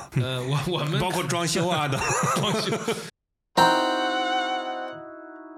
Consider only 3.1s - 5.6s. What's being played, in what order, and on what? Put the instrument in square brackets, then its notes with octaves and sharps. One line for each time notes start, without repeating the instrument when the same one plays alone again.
[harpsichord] C4 G5 [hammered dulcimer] D#4 E4 F#4 [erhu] F#5 [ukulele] A#5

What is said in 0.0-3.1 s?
呃，我我们包括装修啊的装修。